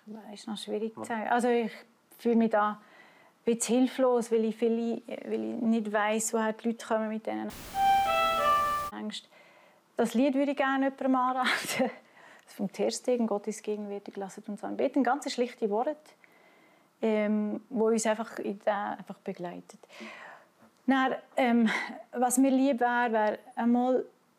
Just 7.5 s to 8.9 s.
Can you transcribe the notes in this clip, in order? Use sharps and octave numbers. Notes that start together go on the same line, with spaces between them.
G5
E5
D5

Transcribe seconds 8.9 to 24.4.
Ängsten. Das Lied würde ich gerne jemandem anraten. Das vom Terstegen, Gott ist gegenwärtig, lasst uns anbeten. Ganz schlichte Worte, ähm, wo uns einfach, in einfach begleitet. Dann, ähm, was mir lieb wäre, wäre einmal